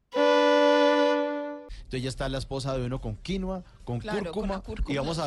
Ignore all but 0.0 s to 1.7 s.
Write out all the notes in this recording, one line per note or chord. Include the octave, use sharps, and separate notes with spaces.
D4 B4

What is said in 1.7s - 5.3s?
Entonces ya está la esposa de uno con quinoa, con, Claro, cúrcuma, Y vamos a